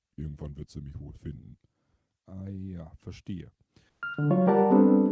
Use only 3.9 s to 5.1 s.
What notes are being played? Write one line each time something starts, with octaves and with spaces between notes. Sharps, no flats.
F6
D3
F#3 F4 C#5
G3 G4 A#4 D5 F#5 A5
G3 B3 C4 D4 A4